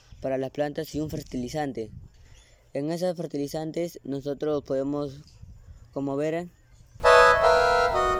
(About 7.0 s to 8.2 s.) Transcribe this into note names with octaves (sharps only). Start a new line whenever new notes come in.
B4 C#5 D#5 E5 G#5 A5
A#4 B4 E5 F5 G5
F#4 D#5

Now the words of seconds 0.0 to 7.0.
para las plantas y un fertilizante. En esos fertilizantes nosotros podemos, como ver,